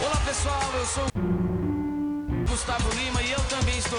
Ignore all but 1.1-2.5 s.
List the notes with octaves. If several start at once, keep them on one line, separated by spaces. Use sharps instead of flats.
D1 G2 F3 F#3
D4
C#2 B2 F3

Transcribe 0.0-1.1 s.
Olá pessoal, eu sou o